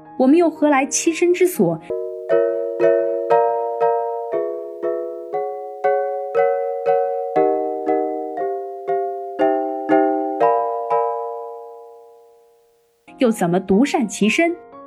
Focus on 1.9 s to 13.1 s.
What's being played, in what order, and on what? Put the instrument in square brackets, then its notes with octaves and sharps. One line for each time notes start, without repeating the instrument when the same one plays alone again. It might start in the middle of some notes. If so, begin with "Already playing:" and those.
Already playing: [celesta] F#4 A#4 D#5
F4 A#4 C#5 E5
F4 A#4 C#5 E5
A#4 D5 F5 A#5
A#4 D5 F5 A#5
F4 G#4 B4 E5
F4 G#4 B4 E5
G#4 C#5 F#5
G#4 C#5 F#5
A#4 C#5 F#5
A#4 C#5 F#5
D#4 G4 A#4 D#5 F#5
D#4 G4 A#4 D#5 F#5
G4 C5 F5
G4 C5 F5
D#4 G4 C5 E5 G5
D#4 G4 C5 E5 G5
A#4 D5 F5 G#5 B5
A#4 D5 F5 G#5 B5